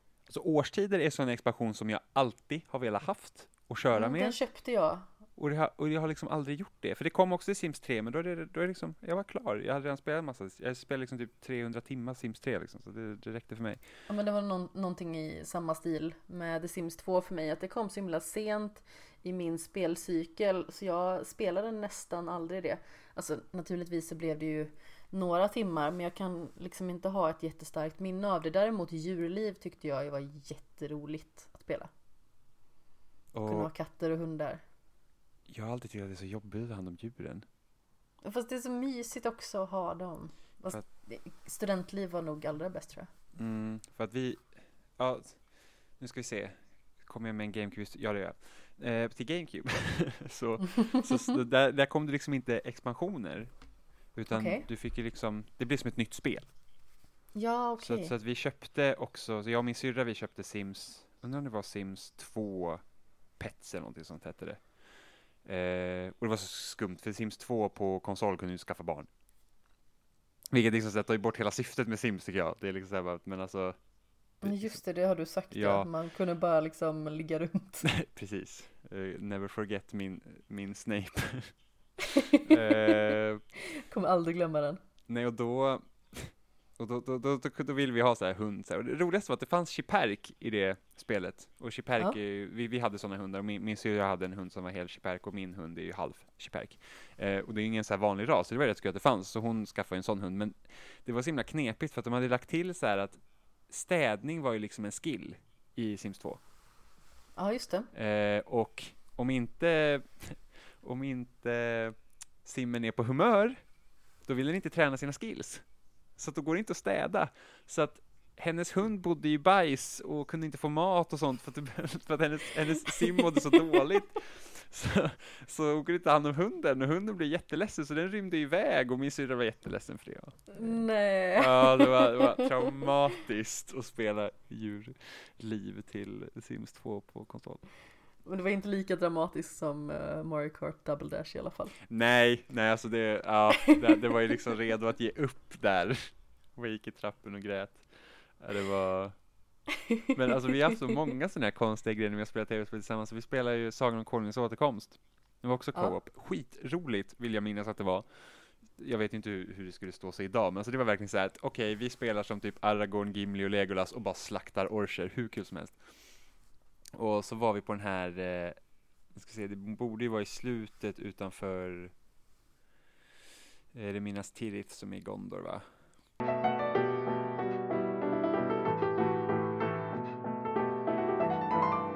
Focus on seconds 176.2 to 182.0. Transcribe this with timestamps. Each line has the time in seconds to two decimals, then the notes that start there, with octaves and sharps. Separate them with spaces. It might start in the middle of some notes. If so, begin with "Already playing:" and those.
Already playing: B2 A3
176.28 E5
176.44 B2 A3 F#5
176.59 D5
176.75 B2 A3 G4
177.07 B2 A3
177.38 B2 G3 F#4
177.70 B2 G3 E4
178.02 B2 G3 D4
178.13 E4
178.24 E4
178.34 B2 G3 G4
178.50 A4
178.65 A2 E3 A3 A4
178.82 G4
178.98 A2 E3 A3 F#4
179.29 A2 E3 A3 G4
179.60 A2 E3 A3 A4
179.92 B2 A3
180.24 B2 A3
180.45 A4
180.56 B2 A3 G4
180.87 B2 A3 E4
180.98 F#4
181.08 G4
181.19 G2 E3 A3 E5
181.30 F#5
181.41 A5
181.51 G2 E3 A3 B5
181.62 C6
181.72 D6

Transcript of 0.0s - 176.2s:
Så årstider är sån expansion som jag alltid har velat haft och köra mm, med. Den köpte jag. Och, det har, och jag har liksom aldrig gjort det. För det kom också i Sims 3, men då är det, då är det liksom, jag var klar. Jag hade redan spelat massa, jag spelade liksom typ 300 timmar Sims 3 liksom, så det, det räckte för mig. Ja men det var någon, någonting i samma stil med The Sims 2 för mig, att det kom så himla sent i min spelcykel, så jag spelade nästan aldrig det. Alltså naturligtvis så blev det ju några timmar, men jag kan liksom inte ha ett jättestarkt minne av det. Däremot djurliv tyckte jag var jätteroligt att spela. Och... Kunna ha katter och hundar. Jag har alltid tyckt att det är så jobbigt att ha hand om djuren. Fast det är så mysigt också att ha dem. Fast För studentliv var nog allra bäst tror jag. Mm, för att vi, ja, nu ska vi se. Kommer jag med en GameCube? Ja, det gör jag. Eh, till GameCube så, så, så där, där kom det liksom inte expansioner. Utan Okej. du fick ju liksom, det blev som ett nytt spel. Ja, Så, okej. att- så att vi köpte också, så jag och min syrra vi köpte Sims, undrar om det var Sims 2 Pets eller någonting sånt hette det. Eh, och det var så skumt för Sims 2 på konsol kunde du skaffa barn. Vilket liksom så tar ju bort hela syftet med Sims tycker jag. Det är liksom så här, men alltså Men just det, det har du sagt Ja. ja. Man kunde bara liksom ligga runt. Precis. Eh, never forget min, min Snape. Eh, Kommer aldrig glömma den. nej, och då, och då, då, då, då, vill vi ha så här hund. Så här. Och det roligaste var att det fanns Chiperk i det spelet. Och Chiperk, Ja. ju- vi, vi hade sådana hundar. Och min, min syrra hade en hund som var hel Chiperk och min hund är ju halv Chiperk. Eh, och det är ingen så här vanlig ras, så det var rätt kul att det fanns. Så hon skaffade en sån hund. Men det var så himla knepigt för att de hade lagt till så här att städning var ju liksom en skill i Sims 2. Ja, just det. Eh, och om inte, om inte simmen är på humör, då vill den inte träna sina skills. Så att då går det inte att städa. Så att hennes hund bodde i bajs och kunde inte få mat och sånt för att, för att hennes, hennes sim mådde så dåligt. Så, så hon kunde inte ta hand om hunden och hunden blev jätteledsen så den rymde iväg och min syrra var jätteledsen för det. Nej. Ja, det var, det var traumatiskt att spela djurliv till Sims 2 på konsol. Men det var inte lika dramatiskt som eh, Mario Kart Double Dash i alla fall. Nej, nej alltså det, ja, det, det var ju liksom redo att ge upp där. Och gick i trappen och grät. Ja, det var... Men alltså vi har haft så många sådana här konstiga grejer när vi har spelat tv-spel tillsammans. Så vi spelar ju Sagan om Konungens återkomst. Det var också Ja. co-op. Skitroligt vill jag minnas att det var. Jag vet inte hur, hur det skulle stå sig idag, men alltså det var verkligen så här att okej, vi spelar som typ Aragorn, Gimli och Legolas och bara slaktar orcher, hur kul som helst. Och så var vi på den här, eh, jag ska se, det borde ju vara i slutet utanför eh, det minnas Tirith som är i Gondor va?